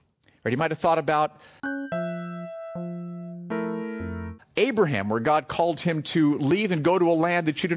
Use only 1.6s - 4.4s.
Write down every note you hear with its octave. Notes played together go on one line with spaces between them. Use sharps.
C#4 F#6 G6
F3 E5
F3
A3 E4 A#4
F2